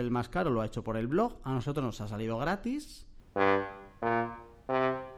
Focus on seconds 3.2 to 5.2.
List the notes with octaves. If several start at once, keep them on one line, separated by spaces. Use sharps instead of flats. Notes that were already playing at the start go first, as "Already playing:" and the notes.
G2
A#2
C3